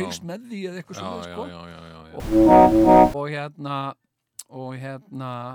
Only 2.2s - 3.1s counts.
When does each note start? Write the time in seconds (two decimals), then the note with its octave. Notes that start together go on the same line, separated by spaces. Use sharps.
2.27 A2
2.46 F#3 B3 D#4
2.64 A2
2.83 F#3 B3 D#4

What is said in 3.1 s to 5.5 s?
og hérna og hérna